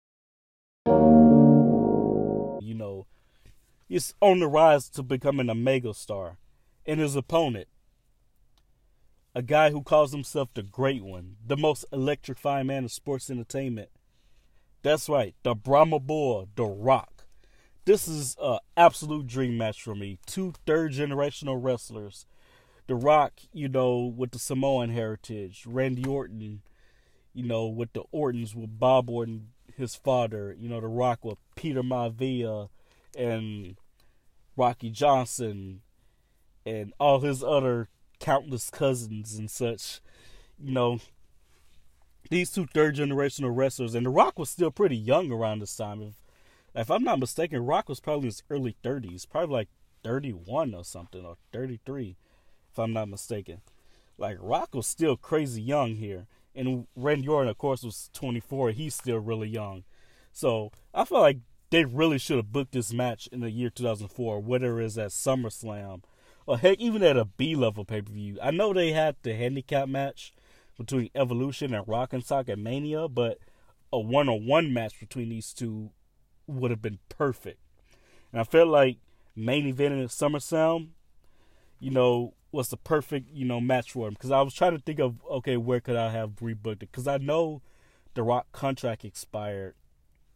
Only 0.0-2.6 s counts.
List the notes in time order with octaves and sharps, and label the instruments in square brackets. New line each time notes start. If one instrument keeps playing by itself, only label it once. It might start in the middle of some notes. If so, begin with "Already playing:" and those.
[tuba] D#2 [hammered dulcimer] F#3 A#3
[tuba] D3
G#1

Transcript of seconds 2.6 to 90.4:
you know, he's on the rise to becoming a megastar. And his opponent, a guy who calls himself the Great One, the most electrifying man of sports entertainment. That's right, the Brahma Bull, The Rock this is an absolute dream match for me. Two third generational wrestlers. The Rock, you know, with the Samoan heritage. Randy Orton, you know, with the Ortons, with Bob Orton, his father. You know, The Rock with Peter Maivia and Rocky Johnson and all his other countless cousins and such. You know, these two third generational wrestlers, and The Rock was still pretty young around this time. If if I'm not mistaken, Rock was probably in his early 30s, probably like 31 or something, or 33, if I'm not mistaken. Like Rock was still crazy young here, and Randy Orton, of course, was 24. He's still really young, so I feel like they really should have booked this match in the year 2004, whether it's at SummerSlam or heck, even at a B level pay per view. I know they had the handicap match between Evolution and Rock and Sock at Mania, but a one on one match between these two would have been perfect. And I felt like main event in SummerSlam, you know, was the perfect, you know, match for him. Because I was trying to think of, okay, where could I have rebooked it? Because I know The Rock contract expired,